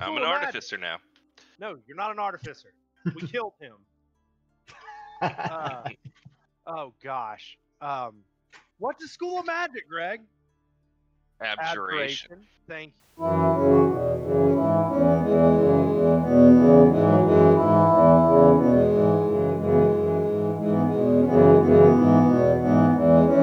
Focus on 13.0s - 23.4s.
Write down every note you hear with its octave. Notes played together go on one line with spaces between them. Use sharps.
F#2 E3 E4
E4
F#2 C#3 E3 C#4
F#4
E2 B2
F#2 C#3 E3
C#4
G#2 E3 E4
E2 E3 C#4
B3
E2 E3 G#3
G#3
F#2 C#3 E3
E2 E3
E2 B2 B3
E2 C#3 E3
F#3
G#2 E3 G#3
F#3
F#2 E3 G#3
G#2 E3 E4
E2 E3
E2 C#3 E3
C#4
E2 B2 B3
G#3
G#2 E3
F#2 C#3 E3
F#2 C#3 E3 G#3
B3
G#3
F#2 E3
G#2 E3
G#2 E3 G#3
B3
G#3
E2 B2
C#4
F#2 C#3 E3 B3
G#3
G#3
F#2 C#3 E3 B3
G#3
B3
G#2 E3
E2 B2
G#2 E3 B3
E2 E3
G#3
E3 C#4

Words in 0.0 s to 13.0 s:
cool an magic? artificer now. No, you're not an artificer. We killed him. Uh, oh gosh. Um, what's the school of magic, Greg? Abjuration. Thank